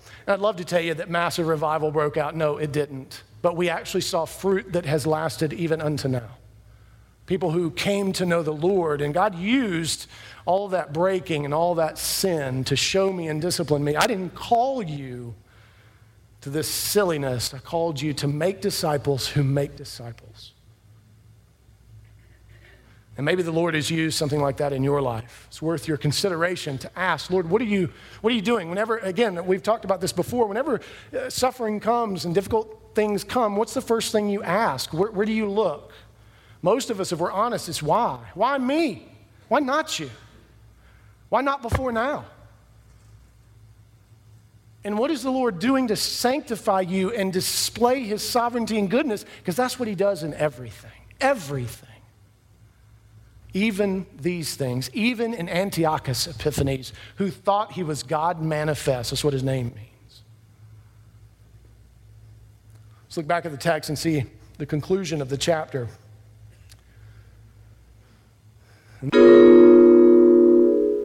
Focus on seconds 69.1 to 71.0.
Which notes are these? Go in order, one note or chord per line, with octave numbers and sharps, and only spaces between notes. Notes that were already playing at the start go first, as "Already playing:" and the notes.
B3 D#4 F4 G#4 A#4 C#5